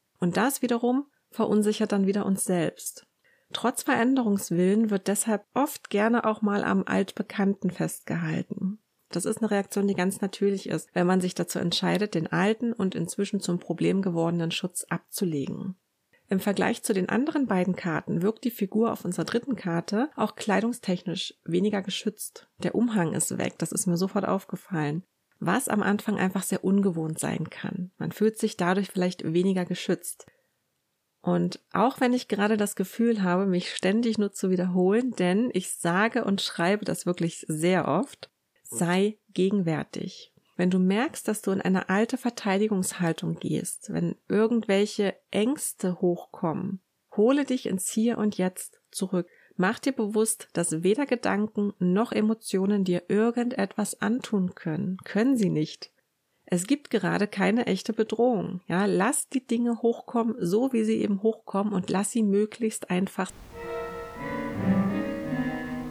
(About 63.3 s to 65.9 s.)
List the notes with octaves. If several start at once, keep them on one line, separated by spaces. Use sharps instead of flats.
F3 A#4 E5
D3 A#3 C#4 B4
G#2 C3 E3 F#3 G3
G#3 A#3 C#4 D#4
D#3 B3 C4